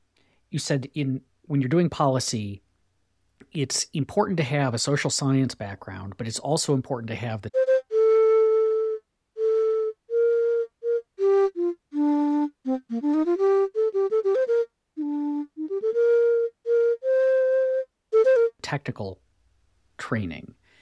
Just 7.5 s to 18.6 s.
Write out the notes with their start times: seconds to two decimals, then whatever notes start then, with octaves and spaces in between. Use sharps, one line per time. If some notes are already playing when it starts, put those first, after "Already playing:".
7.54 C5
7.67 C5
7.92 A4
9.37 A4
10.10 A#4
10.83 A#4
11.19 G4
11.56 F4
11.93 D4
12.65 C4
12.90 A#3
13.02 D4
13.14 D#4
13.26 F4
13.38 G4
13.76 A4
13.94 G4
14.11 A4
14.24 G4
14.35 C5
14.48 A#4
14.97 D#4
15.02 D4
15.57 D#4
15.69 G4
15.82 A4
15.94 A#4
16.67 A#4
17.03 C5
18.13 A4
18.25 C5
18.36 A#4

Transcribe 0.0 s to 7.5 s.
you said in when you're doing policy, it's important to have a social science background, but it's also important to have the